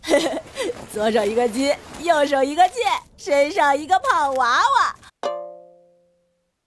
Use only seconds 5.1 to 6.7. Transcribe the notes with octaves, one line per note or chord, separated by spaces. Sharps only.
F3 D5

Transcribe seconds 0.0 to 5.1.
左手一个鸡，右手一个剑，身上一个胖娃娃。